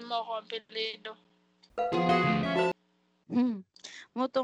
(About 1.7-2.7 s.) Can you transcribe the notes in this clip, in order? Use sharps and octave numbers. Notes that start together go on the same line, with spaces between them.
B4 F5
F3 B3 G#4
F#4 G#4 F5 C6
D3 A3
C#4 E5
F#4 C5 A5